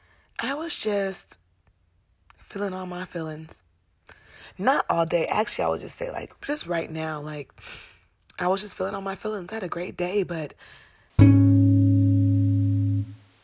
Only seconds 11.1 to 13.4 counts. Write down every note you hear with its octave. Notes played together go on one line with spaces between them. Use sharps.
G#2 C#4